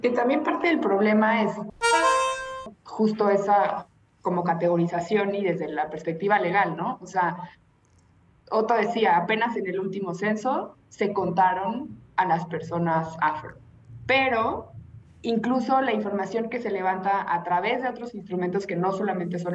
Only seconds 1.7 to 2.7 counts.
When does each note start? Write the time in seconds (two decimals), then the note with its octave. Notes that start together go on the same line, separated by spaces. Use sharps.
1.83 A#4
1.93 E4
2.02 C5